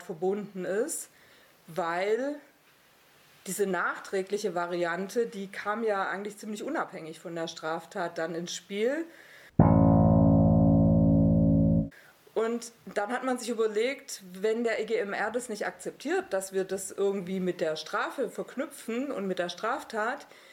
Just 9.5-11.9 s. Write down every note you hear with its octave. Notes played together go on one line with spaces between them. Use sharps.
A1 F#2